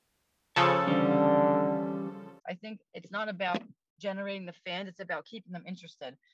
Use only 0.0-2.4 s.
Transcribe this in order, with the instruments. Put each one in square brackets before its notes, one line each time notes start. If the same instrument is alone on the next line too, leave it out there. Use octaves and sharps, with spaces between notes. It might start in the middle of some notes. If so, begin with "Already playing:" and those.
[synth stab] C#3 F3 A4 [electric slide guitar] C#5
[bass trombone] D3 [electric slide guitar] E3 G3 C#4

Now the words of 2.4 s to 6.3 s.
I think it's not about generating the fans it's about keeping them interested